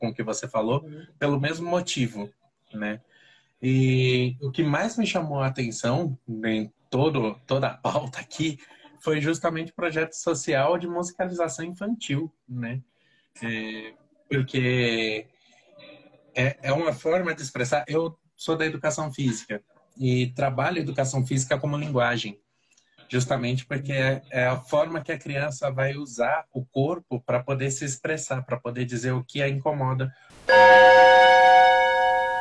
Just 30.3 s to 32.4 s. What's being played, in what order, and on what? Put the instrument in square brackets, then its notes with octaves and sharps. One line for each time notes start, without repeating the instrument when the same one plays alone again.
[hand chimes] C5 [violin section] F#5 [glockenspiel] A#5 G#6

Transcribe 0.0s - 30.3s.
com o que você falou, pelo mesmo motivo, né? E o que mais me chamou a atenção em todo, toda a pauta aqui foi justamente o projeto social de musicalização infantil, né? É, porque é, é uma forma de expressar. Eu sou da educação física e trabalho educação física como linguagem. Justamente porque é, é a forma que a criança vai usar o corpo para poder se expressar, para poder dizer o que a incomoda,